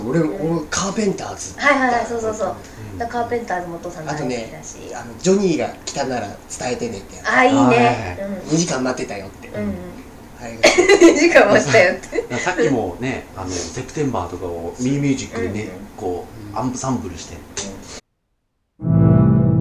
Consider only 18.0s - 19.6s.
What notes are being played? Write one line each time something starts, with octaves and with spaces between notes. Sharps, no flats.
F1 C2 A2 E3